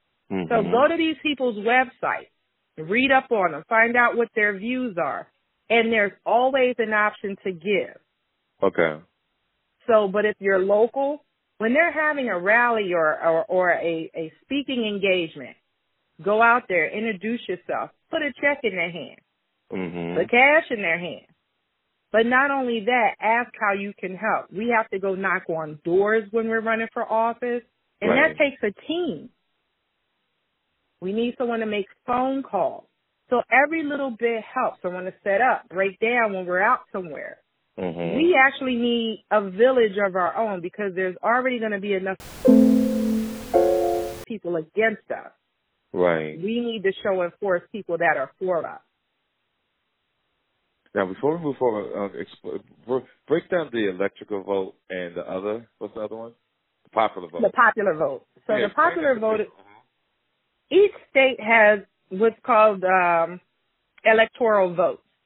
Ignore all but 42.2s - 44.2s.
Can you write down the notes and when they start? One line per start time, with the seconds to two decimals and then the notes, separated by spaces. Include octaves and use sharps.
42.45 A3 C4 A4 B4 C5
43.54 F4 A4 C5 C#5 F5 F#5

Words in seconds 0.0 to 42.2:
Mhm. So go to these people's websites, read up on them, find out what their views are, and there's always an option to give. Okay. So, but if you're local, when they're having a rally or or, or a, a speaking engagement, go out there, introduce yourself, put a check in their hand, Mhm. put cash in their hand. But not only that, ask how you can help. We have to go knock on doors when we're running for office, and Right. that takes a team. We need someone to make phone calls. So every little bit helps. Someone to set up, break down when we're out somewhere. Mhm. We actually need a village of our own because there's already going to be enough